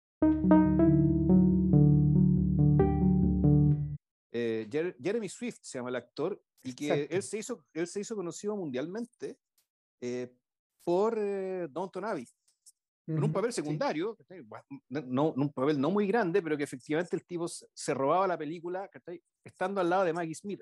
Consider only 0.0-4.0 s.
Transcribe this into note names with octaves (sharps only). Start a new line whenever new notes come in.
D2 D#4
F#3
D#4
D2
E4
D3
D2
F#3
D2
D3
D2
F#3
D2
D3
D2 G4
F#3
D2
D3
C#2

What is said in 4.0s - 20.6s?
Eh, Jer Jeremy Swift se llama el actor, y que él se, hizo, él se hizo conocido mundialmente eh, por Downton Abbey con un papel secundario, no, un papel no muy grande, pero que efectivamente el tipo se robaba la película estando al lado de Maggie Smith.